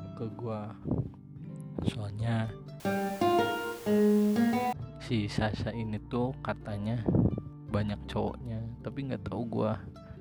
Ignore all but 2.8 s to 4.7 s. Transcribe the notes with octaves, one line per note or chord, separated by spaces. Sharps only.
G3
F4
A#4
G#3
A#3
B3